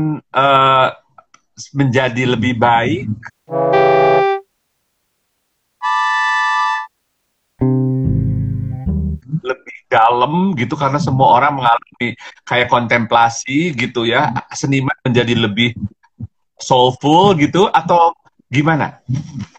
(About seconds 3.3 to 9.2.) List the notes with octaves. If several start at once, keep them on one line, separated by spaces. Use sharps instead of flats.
C#3 E3
G4
A5 B5 D6
C3 D4
G#1 G#2 E3
D#2 F#3 G3